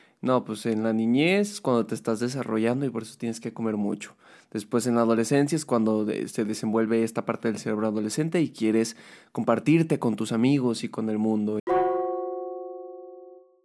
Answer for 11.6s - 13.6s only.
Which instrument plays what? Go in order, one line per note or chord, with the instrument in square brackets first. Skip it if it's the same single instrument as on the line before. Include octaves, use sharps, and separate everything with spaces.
[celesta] F4 F#4 C5 F#5 C#6